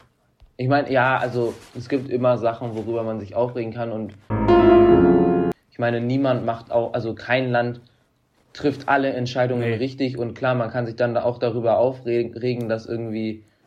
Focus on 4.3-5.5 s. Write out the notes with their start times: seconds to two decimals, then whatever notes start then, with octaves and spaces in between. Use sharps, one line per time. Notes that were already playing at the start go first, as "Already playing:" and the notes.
Already playing: A1 G#2
4.48 F4
4.59 E4
4.69 F4
4.88 F2 C#3 F#3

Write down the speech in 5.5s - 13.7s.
ich meine, niemand macht auch, also kein Land trifft alle Entscheidungen nee. richtig und klar, man kann sich dann auch darüber aufregen, dass irgendwie